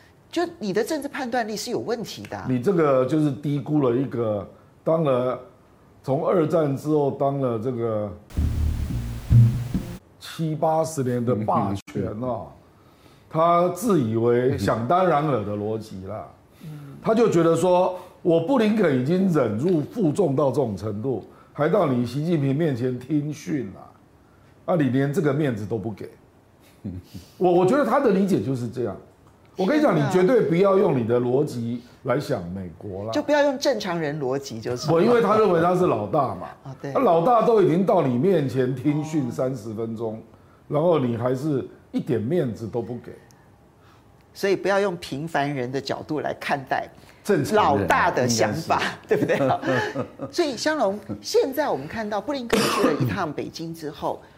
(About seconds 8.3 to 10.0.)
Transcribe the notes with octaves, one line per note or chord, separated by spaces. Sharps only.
D1 D#2
A#1
A#2 G#3
C#3
F3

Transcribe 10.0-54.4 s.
七八十年的霸权啊，他自以为想当然尔的逻辑啦，他就觉得说我布林肯已经忍辱负重到这种程度，还到你习近平面前听训了。啊，你连这个面子都不给，我我觉得他的理解就是这样。我跟你讲，你绝对不要用你的逻辑来想美国了，就不要用正常人逻辑就是。我因为他认为他是老大嘛， 啊老大都已经到你面前听训三十分钟，然后你还是一点面子都不给，所以不要用平凡人的角度来看待老大的想法，对不对？所以香龙，现在我们看到布林肯去了一趟北京之后。